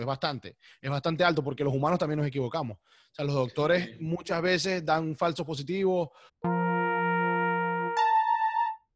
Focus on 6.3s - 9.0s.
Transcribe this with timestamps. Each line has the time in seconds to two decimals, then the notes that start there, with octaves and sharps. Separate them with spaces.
6.44 F3 A#4
7.97 A5 A#5